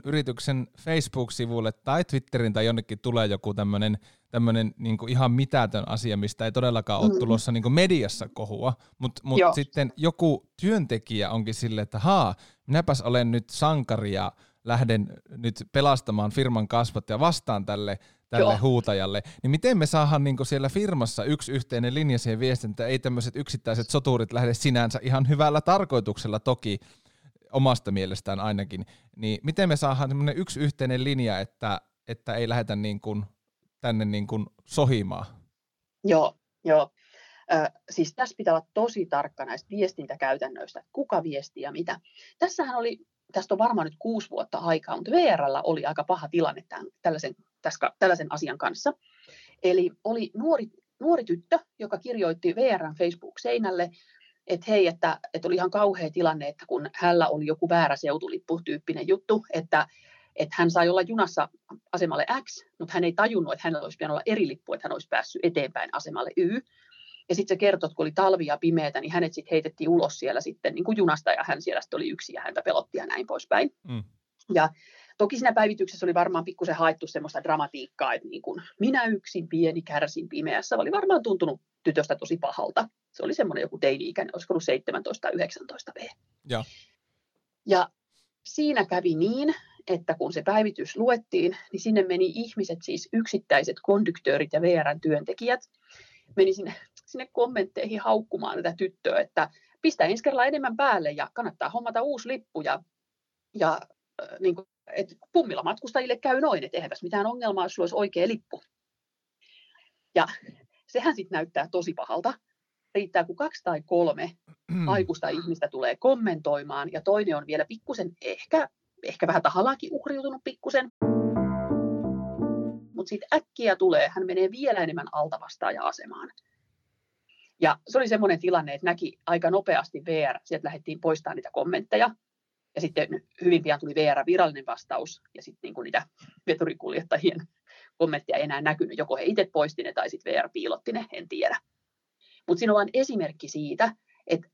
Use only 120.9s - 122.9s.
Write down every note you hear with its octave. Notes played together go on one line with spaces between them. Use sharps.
A#2 A3 D4
C2
A#2 A3 D4
C2
A#2 A3 D4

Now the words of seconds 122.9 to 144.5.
mutta sitten äkkiä tulee, hän menee vielä enemmän altavastaaja-asemaan. Ja se oli semmoinen tilanne, että näki aika nopeasti VR, sieltä lähdettiin poistamaan niitä kommentteja, ja sitten hyvin pian tuli VR virallinen vastaus, ja sitten niin niitä veturikuljettajien kommentteja ei enää näkynyt. Joko he itse poisti ne, tai sitten VR piilotti ne, en tiedä. Mutta siinä on vain esimerkki siitä, että